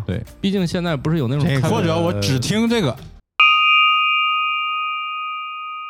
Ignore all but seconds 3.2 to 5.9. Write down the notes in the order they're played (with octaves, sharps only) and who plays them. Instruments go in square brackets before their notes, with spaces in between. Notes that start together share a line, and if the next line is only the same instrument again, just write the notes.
[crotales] D#6 D7 D#7 F7